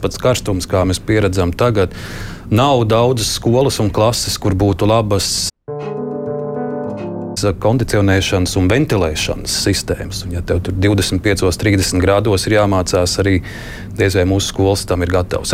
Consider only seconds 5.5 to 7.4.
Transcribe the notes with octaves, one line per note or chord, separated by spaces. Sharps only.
D3
G#3
B3
D4
D3
G#3
B3
D4
G#2
F3
B3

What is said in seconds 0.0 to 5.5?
pats karstums, kā mēs pieredzam tagad, Nav daudzas skolas un klases, kur būtu labas